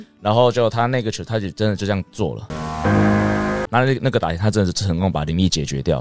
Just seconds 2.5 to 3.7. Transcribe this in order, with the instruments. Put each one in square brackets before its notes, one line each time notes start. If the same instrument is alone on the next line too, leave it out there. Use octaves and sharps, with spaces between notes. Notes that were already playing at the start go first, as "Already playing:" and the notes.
Already playing: [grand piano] D#2 D#3
G#1 G#2 D#3